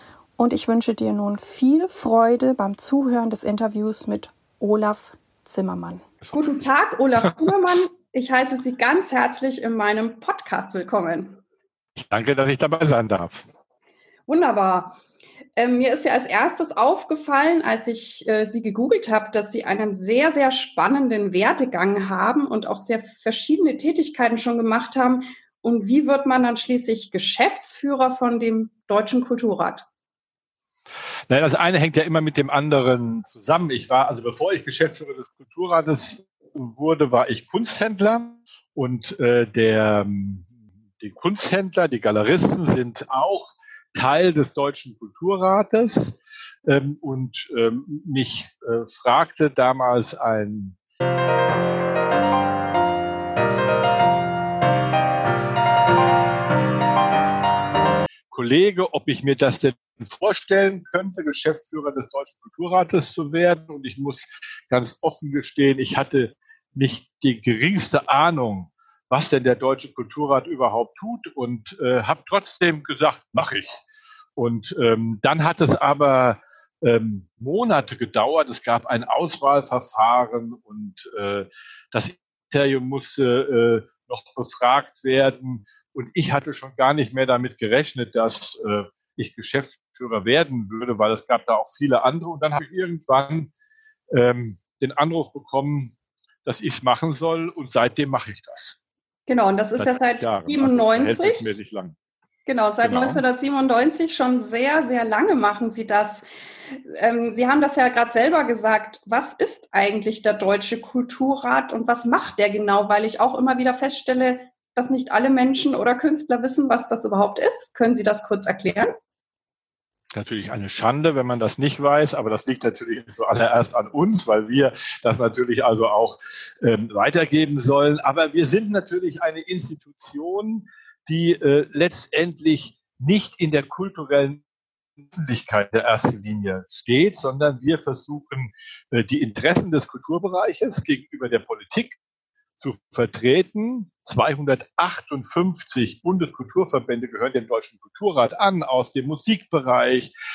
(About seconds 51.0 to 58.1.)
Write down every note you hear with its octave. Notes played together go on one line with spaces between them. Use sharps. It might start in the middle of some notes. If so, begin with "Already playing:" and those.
Already playing: C2 C3 F3 C5 F5
C5
A#4 D#5
C5
F1 F2 F3 C5
C5
A#4 D#5
G1 G2 G3 C5 F5
A#5
G5 C6
F2 F3 F5 A#5
C2 A#2 G3 A#4 D#5
C5
A#4 D#5
F5 A#5
F2 C3 F3 F5 A#5
C2 C3 D#3 C5 F5
D#5 G5
C2 A#2 G3
F5 A#5
F5 A#5
F5 A#5
C2 A#2 F3 F5 A#5
G5 C6
F5 A#5
C2 C3 D#3 G3
F5 A#5
G5 C6
G1 G2 G3 D#5 G5
F5 A#5
F1 D#2 D#3 G3 F5 A#5
C5 F5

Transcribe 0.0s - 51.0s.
Und ich wünsche dir nun viel Freude beim Zuhören des Interviews mit Olaf Zimmermann. Guten Tag, Olaf Zimmermann. Ich heiße Sie ganz herzlich in meinem Podcast willkommen. Danke, dass ich dabei sein darf. Wunderbar. Ähm, mir ist ja als erstes aufgefallen, als ich äh, Sie gegoogelt habe, dass Sie einen sehr, sehr spannenden Werdegang haben und auch sehr verschiedene Tätigkeiten schon gemacht haben. Und wie wird man dann schließlich Geschäftsführer von dem Deutschen Kulturrat? Naja, das eine hängt ja immer mit dem anderen zusammen. Ich war, also bevor ich Geschäftsführer des Kulturrates wurde, war ich Kunsthändler und äh, der, die Kunsthändler, die Galeristen sind auch Teil des Deutschen Kulturrates. Ähm, und ähm, mich äh, fragte damals ein